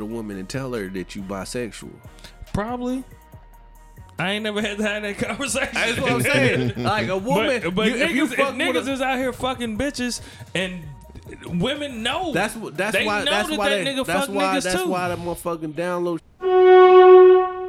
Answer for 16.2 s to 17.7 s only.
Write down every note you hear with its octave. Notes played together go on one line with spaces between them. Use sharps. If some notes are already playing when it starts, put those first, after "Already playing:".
F#4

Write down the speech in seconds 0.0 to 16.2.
woman and tell her that you bisexual Probably. I ain't never had to have that conversation. that's what i'm saying like a woman But, but you- niggas, if you if fuck with niggas a- is out here fucking bitches and women know. That's what. That's they why. know That's that why. that they, nigga that's fuck why. niggas That's too. why the motherfucking download